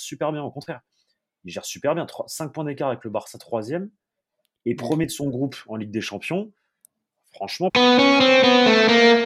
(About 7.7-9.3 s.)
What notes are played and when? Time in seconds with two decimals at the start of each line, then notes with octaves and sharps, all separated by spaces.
7.76 B3
7.99 C#4
8.21 C4
8.44 B3
8.66 A3
8.89 A#3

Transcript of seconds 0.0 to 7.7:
super bien, au contraire. Ils gèrent super bien. 5 points d'écart avec le Barça troisième et premier de son groupe en Ligue des Champions. Franchement,